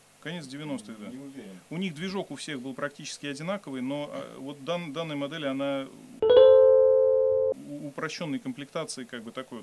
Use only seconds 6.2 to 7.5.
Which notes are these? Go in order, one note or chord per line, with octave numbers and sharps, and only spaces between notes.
A4
B4
A4 C5